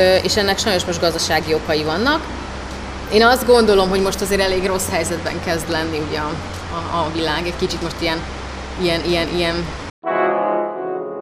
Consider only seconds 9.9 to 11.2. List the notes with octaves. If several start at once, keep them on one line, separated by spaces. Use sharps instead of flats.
E2 C#3 F3 G#3 E4 F#4
D#4 F4
F2 C#3 E3 G#3 E4 F#4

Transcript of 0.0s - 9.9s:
és ennek sajnos most gazdasági okai vannak. Én azt gondolom, hogy most azért elég rossz helyzetben kezd lenni ugye a, a, a világ. Egy kicsit most ilyen, ilyen, ilyen, ilyen,